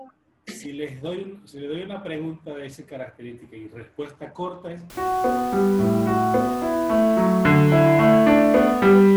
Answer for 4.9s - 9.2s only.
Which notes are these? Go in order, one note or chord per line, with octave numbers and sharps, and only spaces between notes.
F#4
B3
G3
A2
F#4
B3
E4
A3
F#3
D3
E4
A3
D4
B3
G3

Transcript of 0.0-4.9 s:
Si les, doy, si les doy una pregunta de esa característica y respuesta corta es